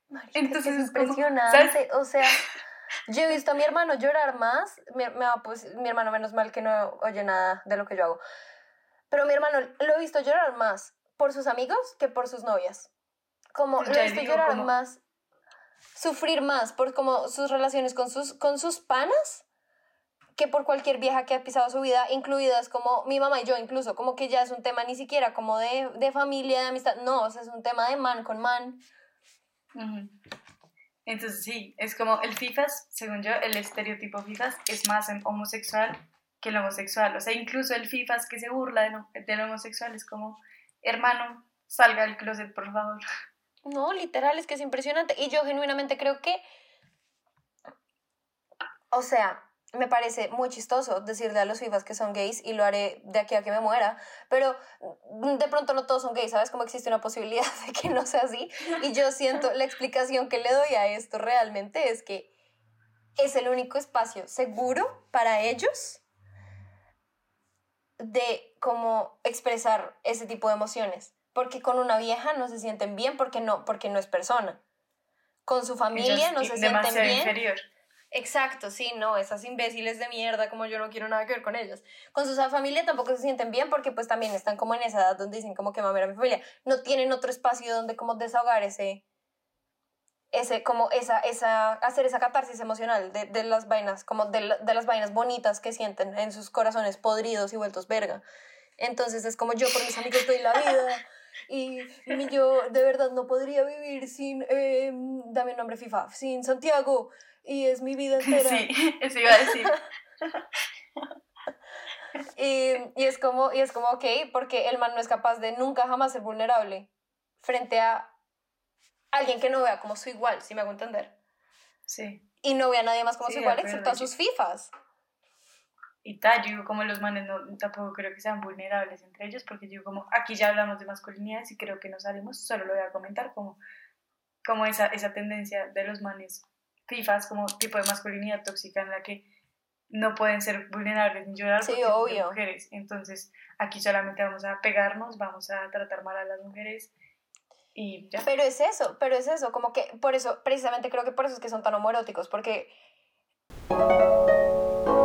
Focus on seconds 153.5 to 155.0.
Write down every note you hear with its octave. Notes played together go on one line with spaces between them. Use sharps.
F#3 A3 D#4 G#4 G#5
E5
F#5
E5
D#5
A2 E3 A3 C#4 C5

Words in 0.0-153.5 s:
Entonces es, impresionante. o sea. Yo he visto a mi hermano llorar más. Mi, pues, mi hermano, menos mal que no oye nada de lo que yo hago. Pero mi hermano lo he visto llorar más por sus amigos que por sus novias. Como lo he visto llorar más, sufrir más por como sus relaciones con sus, con sus panas que por cualquier vieja que ha pisado su vida, incluidas como mi mamá y yo incluso, como que ya es un tema ni siquiera como de, de familia, de amistad, no, o sea, es un tema de man con man. Entonces sí, es como el FIFAS, según yo, el estereotipo FIFAS es más homosexual que el homosexual. O sea, incluso el FIFAS que se burla del homosexual es como, hermano, salga del closet, por favor. No, literal, es que es impresionante. Y yo genuinamente creo que, o sea, me parece muy chistoso decirle a los FIFAs que son gays y lo haré de aquí a que me muera, pero de pronto no todos son gays, ¿sabes? Como existe una posibilidad de que no sea así. Y yo siento, la explicación que le doy a esto realmente es que es el único espacio seguro para ellos de cómo expresar ese tipo de emociones. Porque con una vieja no se sienten bien porque no, porque no es persona. Con su familia no se sienten bien. Inferior Exacto, sí, no, esas imbéciles de mierda, como yo no quiero nada que ver con ellos. Con su familia tampoco se sienten bien porque pues también están como en esa edad donde dicen como que mami era mi familia. No tienen otro espacio donde como desahogar ese, ese, como esa, esa, hacer esa catarsis emocional de, de las vainas, como de, de las vainas bonitas que sienten en sus corazones podridos y vueltos verga. Entonces es como yo por mis amigos doy la vida. Y, y yo de verdad no podría vivir sin, eh, dame el nombre FIFA, sin Santiago, y es mi vida entera. Sí, eso iba a decir. y, y, es como, y es como, ok, porque el man no es capaz de nunca jamás ser vulnerable frente a alguien que no vea como su igual, si me hago entender. Sí. Y no vea a nadie más como su igual, excepto a sus FIFAs. Y tal, yo digo como los manes no, tampoco creo que sean vulnerables entre ellos, porque yo como, aquí ya hablamos de masculinidades y creo que no salimos, solo lo voy a comentar como, como esa, esa tendencia de los manes FIFAs como tipo de masculinidad tóxica en la que no pueden ser vulnerables ni llorar sí, obvio. mujeres. Entonces, aquí solamente vamos a pegarnos, vamos a tratar mal a las mujeres y ya. Pero es eso, pero es eso, como que por eso, precisamente creo que por eso es que son tan homoeróticos, porque